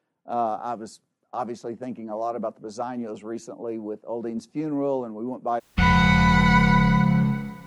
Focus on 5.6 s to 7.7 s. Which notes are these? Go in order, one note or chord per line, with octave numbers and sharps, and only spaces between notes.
E1 C#2 F3 F#5 B5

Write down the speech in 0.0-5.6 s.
uh, I was obviously thinking a lot about the Bizanios recently with Oldine's funeral, and we went by